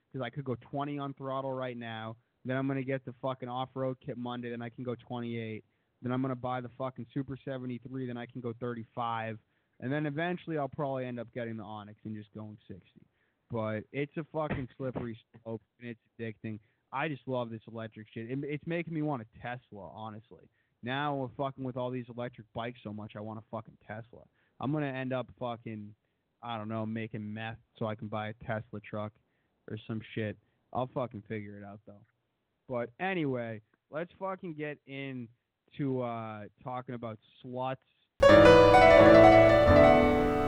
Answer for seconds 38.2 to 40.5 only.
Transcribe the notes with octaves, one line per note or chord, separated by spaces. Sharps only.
C#5
G#2 E3 D5
B4
F#5
E5
D5
A2 E3 C#5
D5
E5
F#5
E5
D5
E2 D3 D5
E5
F#5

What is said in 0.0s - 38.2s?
because I could go 20 on throttle right now. Then I'm gonna get the fucking off-road kit Monday, then I can go 28. Then I'm gonna buy the fucking Super 73, then I can go 35, and then eventually I'll probably end up getting the Onyx and just going 60. But it's a fucking slippery slope and it's addicting. I just love this electric shit. It, it's making me want a Tesla, honestly. Now we're fucking with all these electric bikes so much, I want a fucking Tesla. I'm gonna end up fucking, I don't know, making meth so I can buy a Tesla truck or some shit. I'll fucking figure it out though. But anyway, let's fucking get into uh, talking about sluts